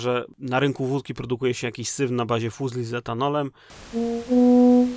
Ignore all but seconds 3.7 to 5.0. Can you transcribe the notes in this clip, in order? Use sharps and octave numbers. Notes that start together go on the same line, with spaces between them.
A#3
B3